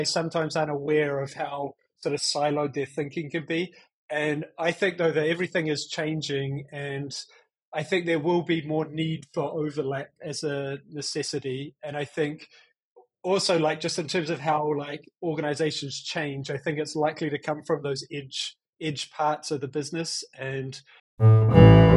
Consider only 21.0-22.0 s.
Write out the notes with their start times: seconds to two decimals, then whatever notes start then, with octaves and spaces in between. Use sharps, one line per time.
21.20 A2
21.52 A1 E3